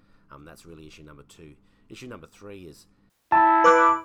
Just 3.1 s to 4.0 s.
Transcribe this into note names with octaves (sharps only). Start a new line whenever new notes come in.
E4 A5
B4 D6 F#6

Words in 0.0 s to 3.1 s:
Um, that's really issue number two. Issue number three is